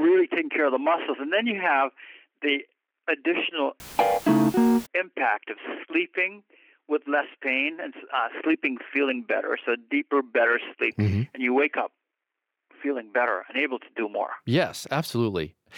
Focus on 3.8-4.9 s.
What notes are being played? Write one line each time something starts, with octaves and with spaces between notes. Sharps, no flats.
A#4 B4 D5 F5 G5 G#5
C#3 A3 D#4 E4
A#3 F#4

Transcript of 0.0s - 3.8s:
really taking care of the muscles, and then you have the additional